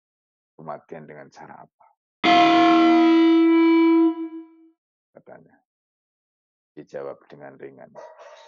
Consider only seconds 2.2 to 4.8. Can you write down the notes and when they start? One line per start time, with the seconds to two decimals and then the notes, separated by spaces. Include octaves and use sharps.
2.25 E4 F5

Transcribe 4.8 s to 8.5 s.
Katanya dijawab dengan ringan.